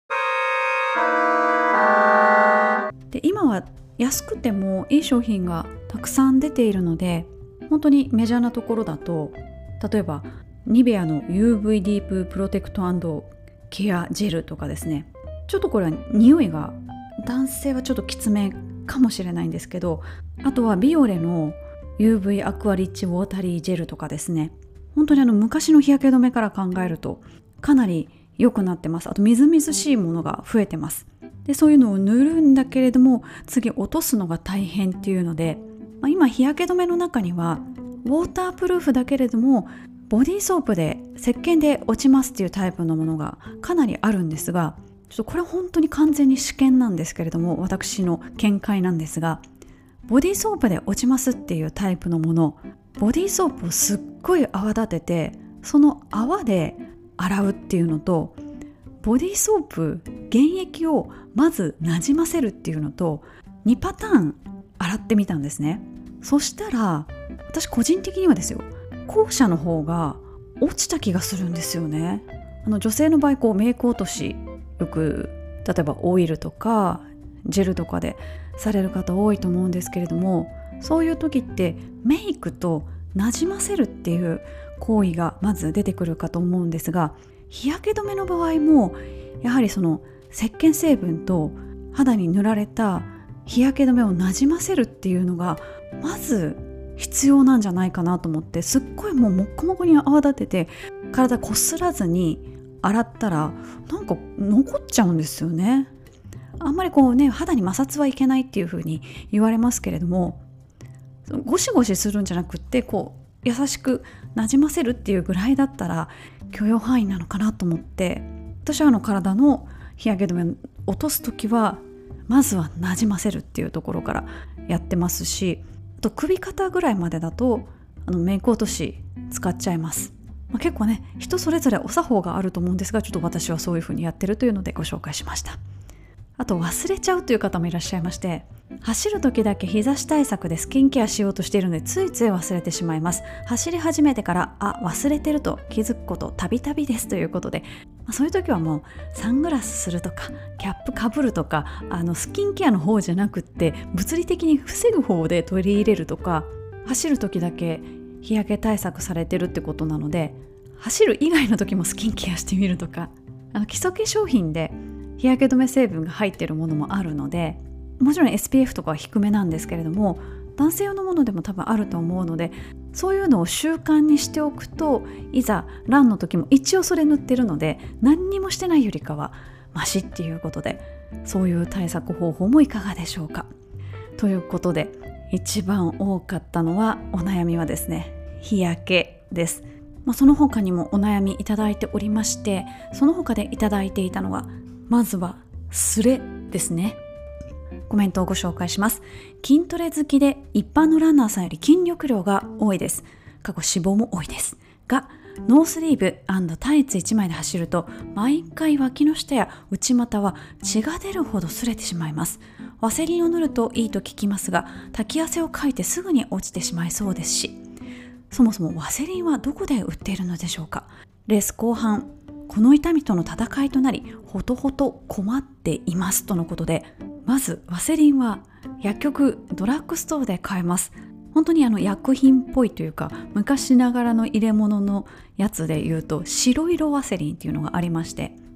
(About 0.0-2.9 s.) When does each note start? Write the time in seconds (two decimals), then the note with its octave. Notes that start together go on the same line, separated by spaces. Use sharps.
0.10 A#4 C5 C#5 D#6
0.96 A#3 D#4 E4 B4
1.72 G#3 A3 B3 G4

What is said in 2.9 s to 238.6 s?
で今は安くてもいい商品がたくさん出ているので本当にメジャーなところだと例えば ニベアの UV ディーププロテクト ケアジェルとかですね。ちょっとこれは匂いが男性はちょっときつめかもしれないんですけどあとはビオレの UV アクアリッチウォータリージェルとかですね。本当にあの昔の日焼け止めから考えるとかなり良くなってます。あとみずみずしいものが増えてます。でそういうのを塗るんだけれども次落とすのが大変っていうので、まあ、今日焼け止めの中にはウォータープルーフだけれどもボディーソープで石鹸で落ちますっていうタイプのものがかなりあるんですがちょっとこれ本当に完全に試験なんですけれども私の見解なんですがボディーソープで落ちますっていうタイプのものボディーソープをすっごい泡立ててその泡で洗うっていうのとボディーソープ原液をまずなじませるっていうのと 2パターン 洗ってみたんですね。そしたら私個人的にはですよ後者の方が落ちた気がするんですよね。あの女性の場合こうメイク落としよく例えばオイルとかジェルとかでされる方多いと思うんですけれどもそういう時ってメイクとなじませるっていう行為がまず出てくるかと思うんですが日焼け止めの場合もやはりその石鹸成分と肌に塗られた日焼け止めをなじませるっていうのがまず必要なんじゃないかなと思ってすっごいもうもっこもこに泡立てて体こすらずに洗ったらなんか残っちゃうんですよね。あんまりこうね肌に摩擦はいけないっていう風に言われますけれどもゴシゴシするんじゃなくってこう優しくなじませるっていうぐらいだったら許容範囲なのかなと思って私はあの体の日焼け止めを落とす時はまずはなじませるっていうところからやってますしあと首肩ぐらいまでだとあのメイク落とし使っちゃいます、まあ、結構ね人それぞれお作法があると思うんですがちょっと私はそういう風にやってるというのでご紹介しました。あと忘れちゃうという方もいらっしゃいまして走る時だけ日差し対策でスキンケアしようとしているのでついつい忘れてしまいます。走り始めてからあ忘れてると気づくことたびたびですということでそういう時はもうサングラスするとかキャップかぶるとかあのスキンケアの方じゃなくって物理的に防ぐ方で取り入れるとか走る時だけ日焼け対策されてるってことなので走る以外の時もスキンケアしてみるとかあの基礎化粧品で日焼け止め成分が入ってるものもあるので もちろん SPF とかは低めなんですけれども 男性用のものでも多分あると思うのでそういうのを習慣にしておくといざランの時も一応それ塗ってるので何にもしてないよりかはマシっていうことでそういう対策方法もいかがでしょうか。ということで一番多かったのはお悩みはですね日焼けです、まあ、その他にもお悩みいただいておりましてその他でいただいていたのはまずはスレですねコメントをご紹介します。筋トレ好きで一般のランナーさんより筋力量が多いです。過去脂肪も多いです。が、ノースリーブ タイツ1枚で走ると毎回脇の下や内股は血が出るほど擦れてしまいます。ワセリンを塗るといいと聞きますが、滝汗をかいてすぐに落ちてしまいそうですし、そもそもワセリンはどこで売っているのでしょうかレース後半、この痛みとの戦いとなり、ほとほと困っていますとのことで、まずワセリンは薬局ドラッグストアで買えます。本当にあの薬品っぽいというか昔ながらの入れ物のやつで言うと白色ワセリンっていうのがありまして